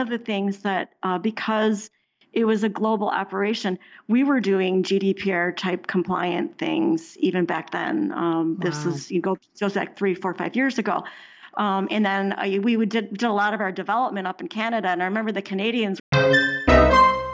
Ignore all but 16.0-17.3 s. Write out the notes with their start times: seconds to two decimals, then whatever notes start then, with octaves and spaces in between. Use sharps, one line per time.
16.12 C#3 C5
16.31 G6 A6
16.68 C2 B3 D#4 E5
16.90 C5 C6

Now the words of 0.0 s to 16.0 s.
of the things that uh, because it was a global operation. We were doing GDPR type compliant things even back then. Um, wow. This is you go goes back three, four, five years ago. Um, and then we would did, did a lot of our development up in Canada. And I remember the Canadians